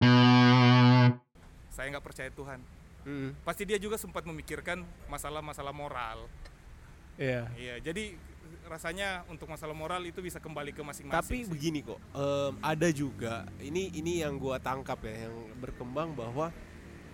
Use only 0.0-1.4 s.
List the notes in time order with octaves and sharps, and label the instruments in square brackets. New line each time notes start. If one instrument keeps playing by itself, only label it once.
[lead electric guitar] B2